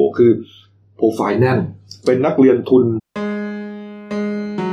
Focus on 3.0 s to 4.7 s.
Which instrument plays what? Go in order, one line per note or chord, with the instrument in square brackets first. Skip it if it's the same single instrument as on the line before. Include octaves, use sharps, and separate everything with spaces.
[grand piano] G#3
G#3
F#3